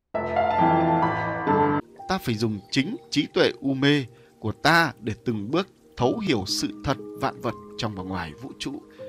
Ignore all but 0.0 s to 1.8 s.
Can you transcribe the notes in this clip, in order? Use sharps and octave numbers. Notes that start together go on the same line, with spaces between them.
F1 E5
F5
A5
F2 E3 G5
A5
A1 B5
G2 D3 A5